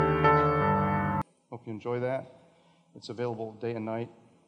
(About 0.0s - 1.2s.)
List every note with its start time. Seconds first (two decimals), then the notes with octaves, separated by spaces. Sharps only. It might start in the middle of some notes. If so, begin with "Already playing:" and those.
Already playing: D#2 D3 G4 A4
0.23 D3 A4
0.61 G2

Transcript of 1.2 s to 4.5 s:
Hope you enjoy that. It's available day and night.